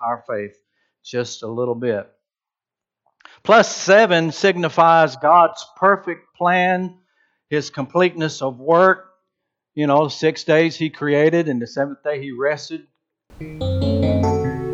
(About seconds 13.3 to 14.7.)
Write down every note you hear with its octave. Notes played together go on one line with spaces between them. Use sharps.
D#3
F#2 C4
D#3 A3 C#4
D#3 C4 D#4
D#3 F#4 A4
C3